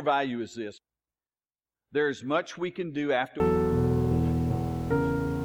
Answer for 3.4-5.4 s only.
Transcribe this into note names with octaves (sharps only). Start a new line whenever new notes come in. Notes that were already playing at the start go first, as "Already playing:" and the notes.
Already playing: E2 F#3 A4
E1
E2
E2
C#3 A#4